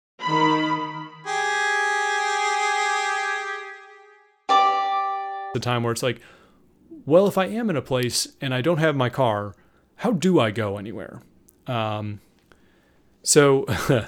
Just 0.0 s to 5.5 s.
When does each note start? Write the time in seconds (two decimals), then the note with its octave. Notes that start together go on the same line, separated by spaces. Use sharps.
0.21 D#3 B5
1.27 G4 G#4
4.49 G4 D5 D6